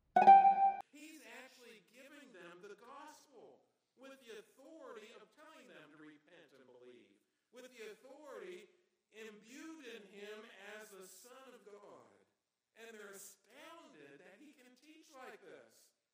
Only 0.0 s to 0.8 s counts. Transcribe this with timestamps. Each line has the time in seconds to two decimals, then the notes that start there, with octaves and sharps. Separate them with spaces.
0.16 F#5
0.22 G#5
0.27 G5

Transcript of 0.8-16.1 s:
He's actually giving them the gospel with the authority of telling them to repent and believe, with the authority imbued in him as the Son of God. And they're astounded that he can teach like this.